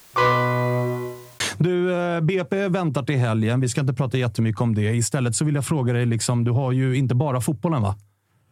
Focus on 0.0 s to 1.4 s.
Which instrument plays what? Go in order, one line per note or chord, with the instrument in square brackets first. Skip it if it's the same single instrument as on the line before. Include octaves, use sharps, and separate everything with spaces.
[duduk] B2 [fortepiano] B4 C6 D6